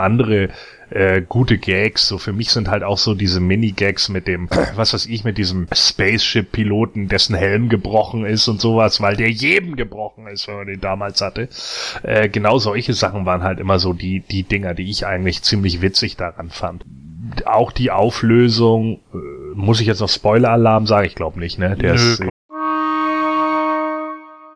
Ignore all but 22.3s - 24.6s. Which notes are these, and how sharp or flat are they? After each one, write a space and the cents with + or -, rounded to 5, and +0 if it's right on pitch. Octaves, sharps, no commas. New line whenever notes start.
D#4 +0 C#6 +0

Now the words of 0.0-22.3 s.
andere äh, gute Gags. So für mich sind halt auch so diese Mini-Gags mit dem, was weiß ich, mit diesem Spaceship-Piloten, dessen Helm gebrochen ist und sowas, weil der jedem gebrochen ist, wenn man den damals hatte. Äh, genau solche Sachen waren halt immer so die, die Dinger, die ich eigentlich ziemlich witzig daran fand. Auch die Auflösung, äh, muss ich jetzt noch Spoiler-Alarm sagen? Ich glaube nicht, ne? Der Nö, ist komm.